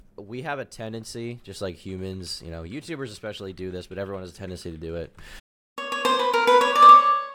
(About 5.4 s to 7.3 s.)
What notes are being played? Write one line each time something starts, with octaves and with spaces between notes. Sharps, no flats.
C#5
C#5
C5
B4
A#4
B4
C#5
D5
C5
C#5